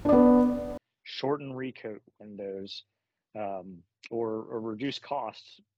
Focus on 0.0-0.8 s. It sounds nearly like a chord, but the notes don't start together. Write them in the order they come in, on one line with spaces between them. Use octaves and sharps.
D4 D5 B3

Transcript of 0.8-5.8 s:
shorten recoat windows, um, or, or reduce costs.